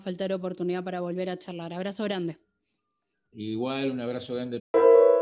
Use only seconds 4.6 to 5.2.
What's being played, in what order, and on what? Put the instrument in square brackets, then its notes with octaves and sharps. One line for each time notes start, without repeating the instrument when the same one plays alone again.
[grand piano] E4 [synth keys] A#4 C5
[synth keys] B4 C#5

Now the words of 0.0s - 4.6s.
a faltar oportunidad para volver a charlar. Abrazo grande. Igual, un abrazo grande